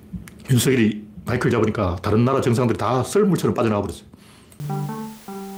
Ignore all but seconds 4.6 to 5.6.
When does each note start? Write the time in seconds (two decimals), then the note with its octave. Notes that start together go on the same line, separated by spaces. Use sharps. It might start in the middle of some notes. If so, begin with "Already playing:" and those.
Already playing: D3
4.70 G3
4.89 A3
5.28 G3